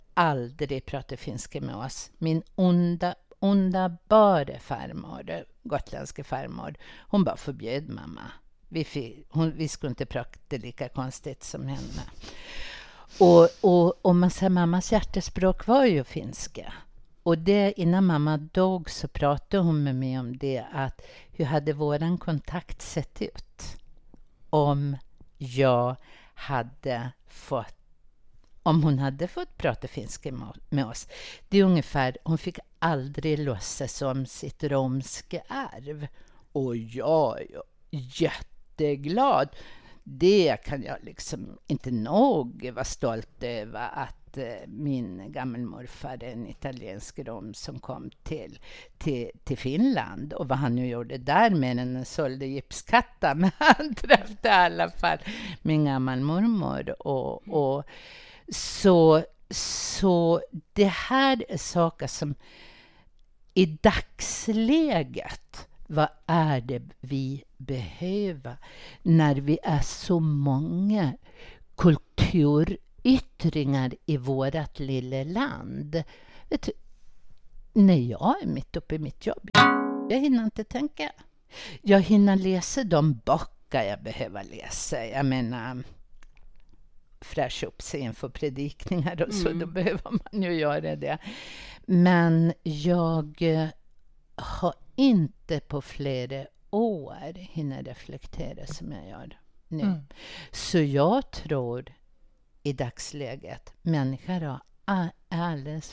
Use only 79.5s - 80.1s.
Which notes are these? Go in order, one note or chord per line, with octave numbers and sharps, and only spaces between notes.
G#3 B3 C#4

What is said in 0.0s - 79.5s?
aldrig prata finska med oss. Min onda underbara farmor, gotländska farmor, hon bara förbjöd mamma. Vi, fick, hon, vi skulle inte prata lika konstigt som henne. Och, och, och man säger, mammas hjärtespråk var ju finska. Och det, innan mamma dog så pratade hon med mig om det, att hur hade vår kontakt sett ut om jag hade fått om hon hade fått prata finska med oss. Det är ungefär, hon fick aldrig låtsas om sitt romska arv. Och jag är jätteglad. det kan jag liksom inte nog vara stolt över att eh, min gammelmorfar, en italiensk rom som kom till, till, till Finland och vad han nu gjorde där med den sålde gipskatta men han träffade i alla fall min gammelmormor och, och så, så det här är saker som i dagsläget, vad är det vi behöver när vi är så många kulturyttringar i vårt lilla land? Vet du, när jag är mitt uppe i mitt jobb,